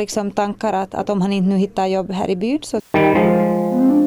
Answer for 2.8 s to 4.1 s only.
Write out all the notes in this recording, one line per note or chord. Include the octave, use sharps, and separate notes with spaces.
D#3 G3
F3 G#3 F4
B3
C4
D4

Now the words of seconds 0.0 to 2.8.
liksom tankar att, att om han inte nu hittar jobb här i byn så